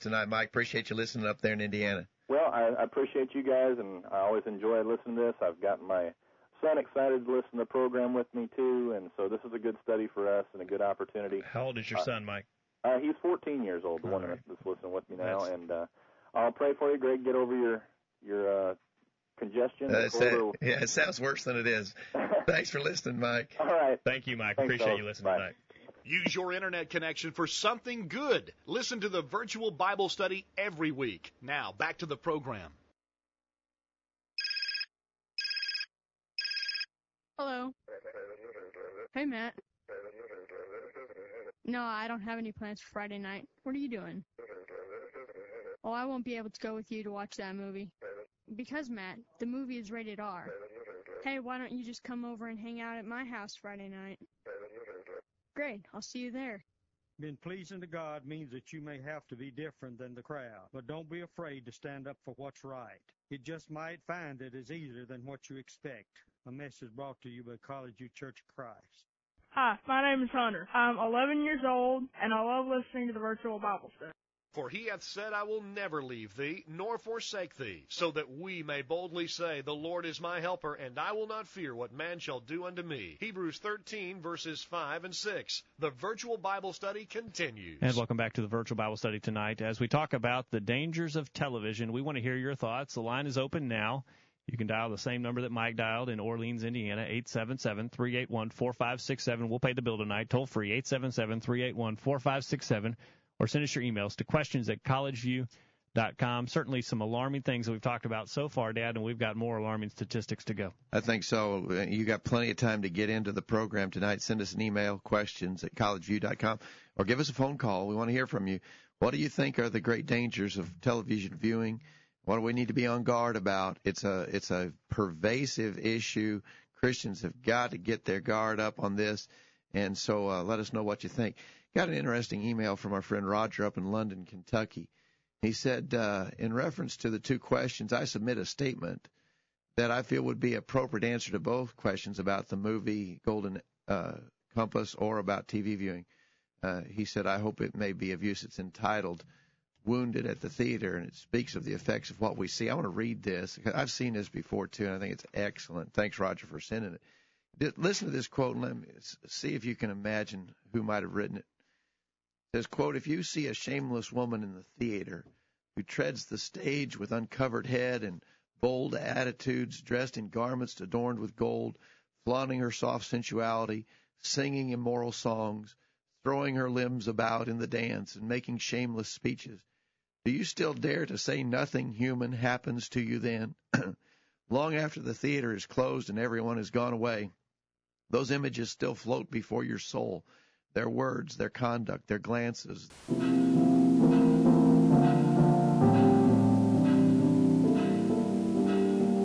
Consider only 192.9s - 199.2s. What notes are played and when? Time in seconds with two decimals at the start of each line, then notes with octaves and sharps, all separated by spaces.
193.08 C3 F3 A#3 E4
193.54 C3 F3 A#3 E4
193.99 E3 A3 C4 F4 A#4
194.45 E3 A3 C4 F4 A#4
194.90 D3 F3 A#3
195.36 D3 F3 A#3
195.81 A2 G3 C4 G4
196.27 A2 G3 C4 G4
196.72 C3 E3 G3 D4
197.18 C3 E3 G3 D4
197.63 G3 A#3 E4 A4
198.09 G3 A#3 E4 A4
198.54 G3 A#3 D4 G4
199.00 G3 A#3 D4 G4